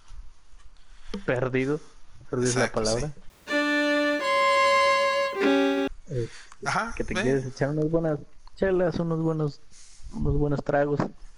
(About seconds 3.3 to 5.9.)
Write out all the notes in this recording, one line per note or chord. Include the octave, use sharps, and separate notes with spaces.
D4 D5
C#5 C6
C#4 G4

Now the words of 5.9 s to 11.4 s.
eh, Ajá, que te quieres echar unas buenas chelas, unos buenos, unos buenos tragos